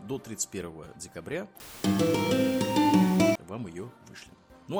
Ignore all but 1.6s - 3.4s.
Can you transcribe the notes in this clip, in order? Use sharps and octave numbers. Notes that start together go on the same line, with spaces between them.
G2
E3
A#4
C4
A#5
D4
F#3
E4